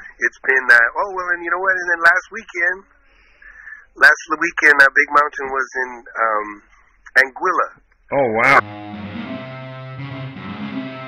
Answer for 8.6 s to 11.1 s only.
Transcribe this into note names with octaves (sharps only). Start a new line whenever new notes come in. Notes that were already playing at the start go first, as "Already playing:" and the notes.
Already playing: G#2
F#2
G#2
A#2
C3
C#3
C3
F#2
G#2
C#3
C3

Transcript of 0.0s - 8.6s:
it's been uh, oh well, and you know what? And then last weekend, last weekend, uh, Big Mountain was in um, Anguilla Oh wow.